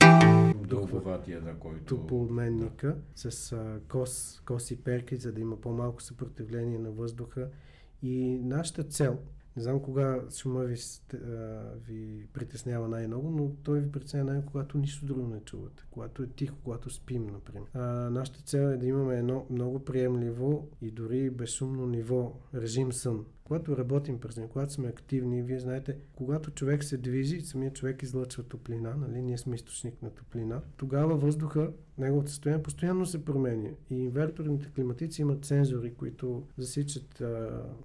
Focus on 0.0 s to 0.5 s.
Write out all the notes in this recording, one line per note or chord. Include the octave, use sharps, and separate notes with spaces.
E3 G4
A2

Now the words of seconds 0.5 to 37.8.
дълговатия, да, който... Топлообменника да. с а, кос, коси перки, за да има по-малко съпротивление на въздуха. И нашата цел не знам кога шума ви, ви притеснява най-много, но той ви притеснява най-много, когато нищо друго не чувате. Когато е тихо, когато спим, например. А, нашата цел е да имаме едно много приемливо и дори безшумно ниво, режим сън. Когато работим през него, когато сме активни, вие знаете, когато човек се движи, самият човек излъчва топлина, нали? ние сме източник на топлина, тогава въздуха, неговото състояние постоянно се променя. И инверторните климатици имат сензори, които засичат а,